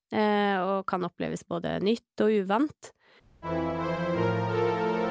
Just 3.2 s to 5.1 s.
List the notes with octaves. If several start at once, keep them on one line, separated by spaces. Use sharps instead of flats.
F2 E3 E4
C5
A2 F3 A#4
A4